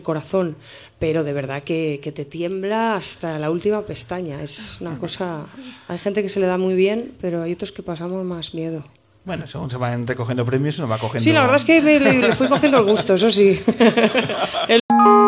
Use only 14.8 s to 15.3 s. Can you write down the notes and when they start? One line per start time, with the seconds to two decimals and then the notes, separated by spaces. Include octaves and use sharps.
14.90 A#3 G#5
14.99 D#6
15.05 G#4 C6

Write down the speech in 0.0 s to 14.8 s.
corazón, pero de verdad que, que te tiembla hasta la última pestaña. Es una cosa. Hay gente que se le da muy bien, pero hay otros que pasamos más miedo. Bueno, según se van recogiendo premios, uno va cogiendo... Sí, la verdad es que me- le, fui cogiendo el gusto, eso sí. El